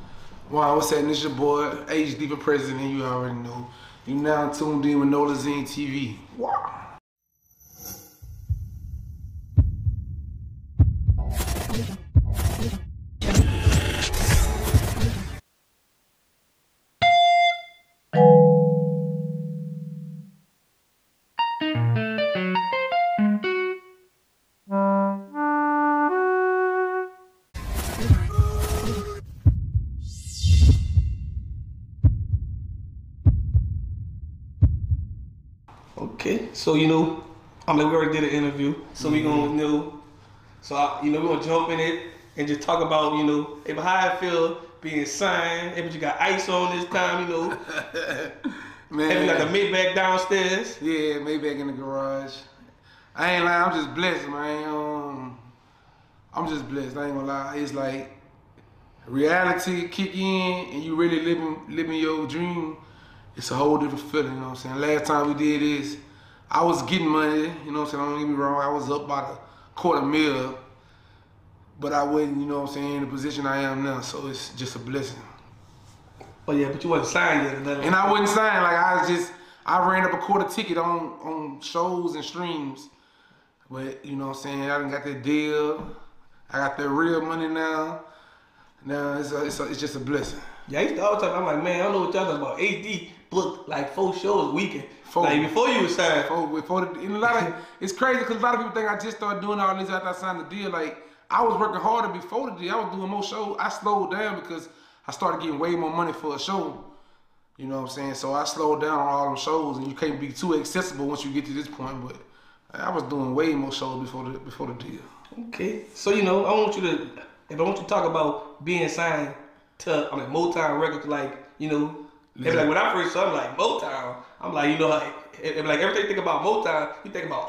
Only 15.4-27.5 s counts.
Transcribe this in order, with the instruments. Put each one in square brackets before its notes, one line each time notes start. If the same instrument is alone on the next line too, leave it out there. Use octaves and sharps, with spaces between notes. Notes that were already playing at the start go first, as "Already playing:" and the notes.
[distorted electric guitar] F5
[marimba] D#3 F3 G3 B4 F#5 G#5
[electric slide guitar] A#5
D#4
A#2
A3
D5
F#3
A#5
C5
F5
G#3
F#4
[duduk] G3
D4
F#4